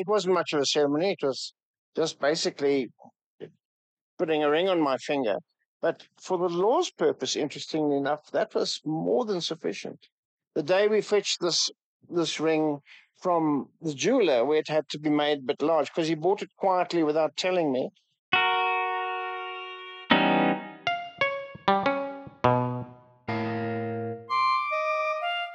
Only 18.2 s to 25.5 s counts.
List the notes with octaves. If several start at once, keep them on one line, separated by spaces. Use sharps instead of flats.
F#4 A#4
E3 G3 B3 C#4 D#4
F5
C#5
G3
C#4
B2
A2 A#4 C#5 F5
C6 D6
D#5
F5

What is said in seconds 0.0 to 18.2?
It wasn't much of a ceremony, it was just basically putting a ring on my finger. But for the law's purpose, interestingly enough, that was more than sufficient. The day we fetched this this ring from the jeweler, where it had to be made a bit large, because he bought it quietly without telling me,